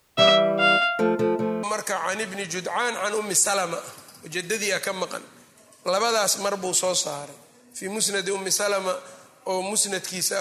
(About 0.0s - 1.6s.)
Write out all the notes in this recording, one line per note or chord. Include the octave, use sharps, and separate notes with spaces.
E3 G3 E5
F5
F3 A3
F3 A3
F3 A3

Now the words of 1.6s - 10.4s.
marka can ibni judcaan can ummi salama jaddadii a ka maqan. Labadaas mar buu soo saaray. Fii musnadi ummi salama oo musnadkiisa